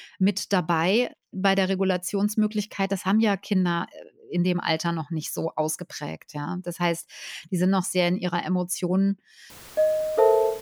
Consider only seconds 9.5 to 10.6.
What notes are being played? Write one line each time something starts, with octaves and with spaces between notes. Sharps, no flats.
D#5
A4 A#4 C5 E5 A5